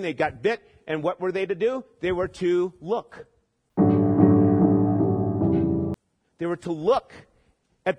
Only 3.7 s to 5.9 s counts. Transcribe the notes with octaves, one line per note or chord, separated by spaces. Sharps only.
A1 G2 D3 F#3
A1 G2 D3 F#3
A1 G2 D3 F#3
A1 G2 D3 F#3
F2 C#3 E3 G3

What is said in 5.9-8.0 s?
They were to look at